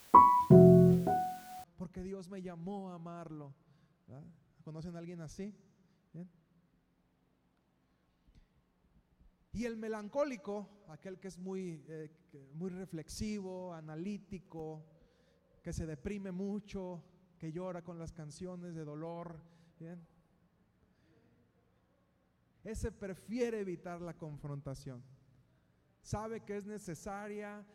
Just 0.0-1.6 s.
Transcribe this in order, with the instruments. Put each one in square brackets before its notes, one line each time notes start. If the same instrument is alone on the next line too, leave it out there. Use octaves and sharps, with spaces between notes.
[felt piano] B5 C#6
F1 F#4 E5
F#5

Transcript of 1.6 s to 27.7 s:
porque Dios me llamó a amarlo. ¿Conocen a alguien así? Y el melancólico, aquel que es muy, eh, muy reflexivo, analítico, que se deprime mucho, que llora con las canciones de dolor. ¿bien? Ese prefiere evitar la confrontación. Sabe que es necesaria,